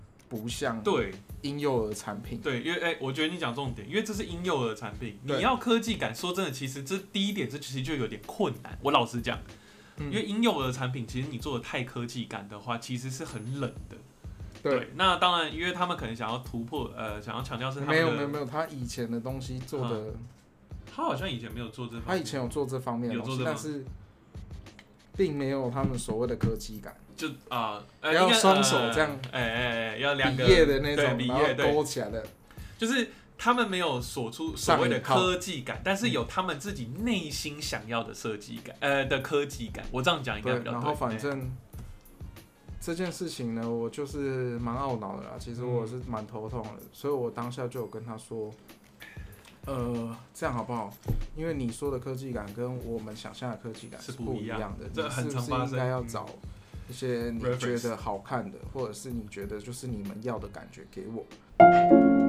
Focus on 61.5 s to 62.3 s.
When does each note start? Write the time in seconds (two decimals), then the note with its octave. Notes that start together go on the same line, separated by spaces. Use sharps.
61.60 F3 F5
61.90 A3 C#4 F4